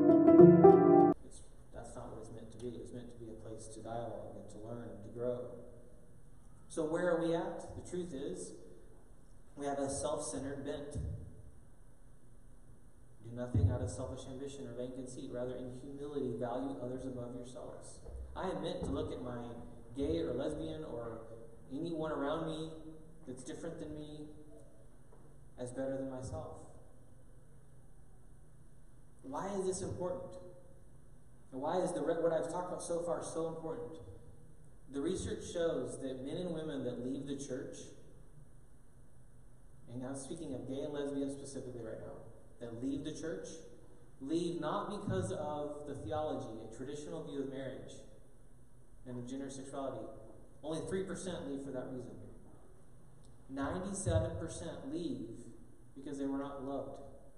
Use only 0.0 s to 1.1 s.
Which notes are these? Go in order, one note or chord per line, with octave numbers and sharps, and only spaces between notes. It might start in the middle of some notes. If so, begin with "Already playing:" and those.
Already playing: G2 D3 D#4 F4
E4
E4
G2 D3 F3 F4
G4
F#4